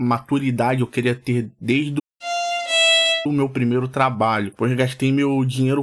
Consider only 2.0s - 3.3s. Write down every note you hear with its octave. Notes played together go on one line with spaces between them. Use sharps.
F5
E5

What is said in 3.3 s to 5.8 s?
o meu primeiro trabalho, pois gastei meu dinheiro